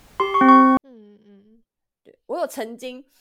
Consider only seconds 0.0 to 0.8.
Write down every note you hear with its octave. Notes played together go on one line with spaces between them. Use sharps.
G4 C6
C#6
C4
C#6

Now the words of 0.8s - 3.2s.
嗯嗯嗯，对我有曾经，